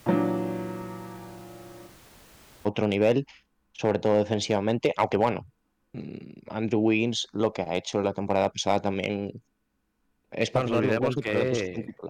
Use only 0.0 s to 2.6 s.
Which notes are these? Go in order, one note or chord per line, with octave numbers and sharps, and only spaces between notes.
A#2 E3 F#3 D4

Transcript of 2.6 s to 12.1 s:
otro nivel, sobre todo defensivamente. Aunque bueno, mm, Andrew Wiggins lo que ha hecho la temporada pasada también es para No en olvidemos que-.